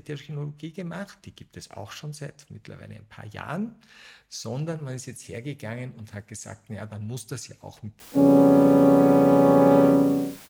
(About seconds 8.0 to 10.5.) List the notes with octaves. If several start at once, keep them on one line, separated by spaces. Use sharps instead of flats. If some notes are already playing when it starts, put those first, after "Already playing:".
F2 C#3 F#3 G3 B3 C#4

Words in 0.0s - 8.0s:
Technologie gemacht, die gibt es auch schon seit mittlerweile ein paar Jahren, sondern man ist jetzt hergegangen und hat gesagt, naja, dann muss das ja auch mit